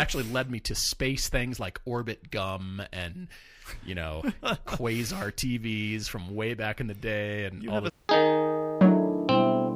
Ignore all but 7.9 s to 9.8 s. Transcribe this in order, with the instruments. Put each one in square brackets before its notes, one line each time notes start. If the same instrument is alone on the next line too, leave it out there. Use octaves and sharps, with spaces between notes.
[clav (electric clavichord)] D#3 D#4 G#4
[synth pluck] F#3 [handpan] A3 D4 E4
[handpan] B2 G3 E4 [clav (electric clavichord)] C4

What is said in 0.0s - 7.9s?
It actually led me to space things like Orbit Gum and you know Quasar TVs from way back in the day and You all have a